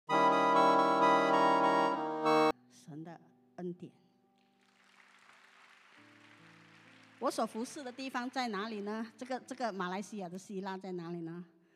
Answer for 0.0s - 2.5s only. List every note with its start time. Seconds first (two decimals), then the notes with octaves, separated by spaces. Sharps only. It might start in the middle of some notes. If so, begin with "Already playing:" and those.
0.09 D#3 G3 C#4 E4 B5 D#6
0.32 B5 D#6
0.55 C#6 E6
0.78 C#6 E6
1.01 B5 D#6
1.32 A#5 C#6
1.63 A#5 C#6
1.94 D#3 A#3 D#4
2.25 C#6 E6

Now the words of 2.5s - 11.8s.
神的恩典。我所服侍的地方在哪里呢？这个这个马来西亚的希腊在哪里呢？